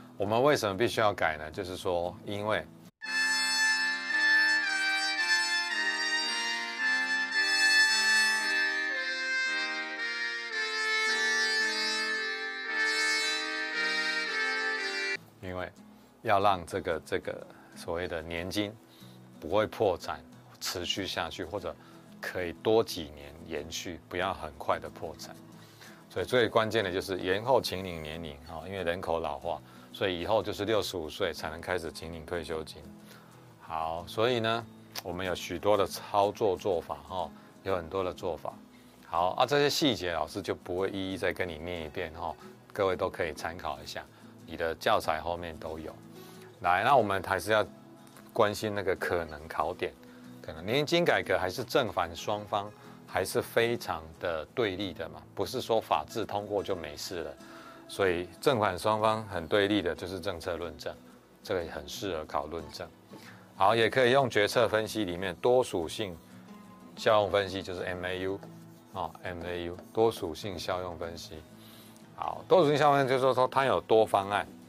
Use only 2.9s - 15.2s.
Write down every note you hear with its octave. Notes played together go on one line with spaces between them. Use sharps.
G3 C4 F4 A5
G3 C4 F4
A#3 D#4 G4 A5
A#3 D#4 G4 G5
C4 F4 A5
A3 D#4 G4 A#5
A#3 D4 F4
G3 C4 F4 A5
C4 D#4 G4 A5
A3 D#4 G4
C4 D#4 G4
C4 F4 C5
A#3 D#4 G4
A#3 F4 A#4
C4 F4 A4
A#3 D#4 G4
A3 C4 D#4
C4 G4
A#3 D#4 G4 A4
C4 D#4 G4
G3 C4 D#4 G4 A#4
C4 D#4 G4 A4
A#3 D4 F4 G4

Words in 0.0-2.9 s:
我们为什么必须要改呢？就是说，因为，